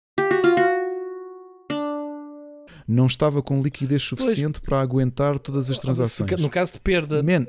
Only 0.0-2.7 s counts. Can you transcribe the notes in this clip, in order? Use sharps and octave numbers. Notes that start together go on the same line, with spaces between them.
G4
F#4
F4
F#4
D4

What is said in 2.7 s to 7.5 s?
não estava com liquidez suficiente para aguentar todas as transações. Se- no caso de perda, Man.